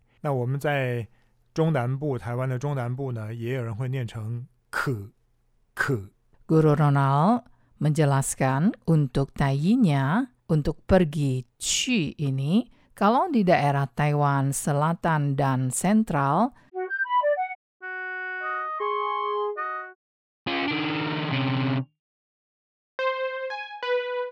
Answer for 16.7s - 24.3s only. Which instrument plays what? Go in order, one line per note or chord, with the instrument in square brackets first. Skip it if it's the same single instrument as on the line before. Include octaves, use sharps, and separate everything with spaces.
[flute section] F#4
G6
B5
D5
F#5
[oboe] F#4
[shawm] D#5
[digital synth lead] G#4 [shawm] C6 [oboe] C#6
[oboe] F#4 [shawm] D#5
[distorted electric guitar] C#4 F4
D#3 D4
C3 C#4
[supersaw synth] C5
G#5
B4